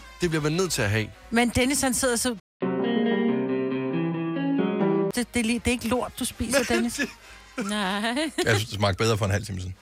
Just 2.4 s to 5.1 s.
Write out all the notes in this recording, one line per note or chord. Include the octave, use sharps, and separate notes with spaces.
C3 F#3
G3 A#3
G#3
A#3
G3
C3
C3
C3
E3
E3
C#4
F#3 G#3
E3 G3